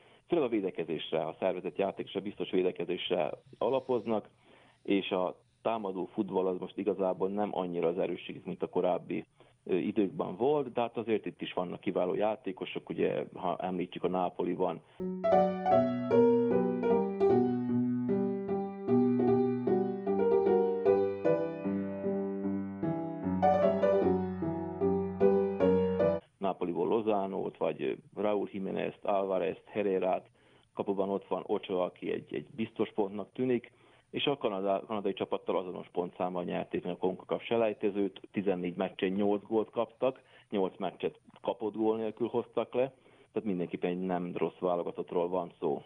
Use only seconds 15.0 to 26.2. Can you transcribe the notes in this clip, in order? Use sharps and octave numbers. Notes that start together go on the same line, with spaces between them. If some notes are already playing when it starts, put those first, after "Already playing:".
Already playing: F#3
E5
F#3 D5 F#5
F#5
B2 C#5 E5
B2 A#4 C#5
F#3 G4 B4
A#4
G3 G4
G4
B2 F#4
B2
G3
G3 G4
B2 G4
F#4
B2 G4
G3 F#4
G2 G4
A#4
G4
G3 F#4 A#4
G2 G4 B4
E3 B4 D5
G2
G3
G2
E3
F#2
D5 F#5
D5
G3 C#5 E5
B4 D5
G4
F#2 F#4
E3
F#2 G4
G3 G4 B4
F#2 A#4 C#5
E3 B4 D5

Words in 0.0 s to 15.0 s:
Főleg a védekezésre, a szervezett játékosra biztos védekezésre alapoznak, és a támadó futball az most igazából nem annyira az erősség, mint a korábbi időkben volt, de hát azért itt is vannak kiváló játékosok, ugye ha említjük a Nápoliban,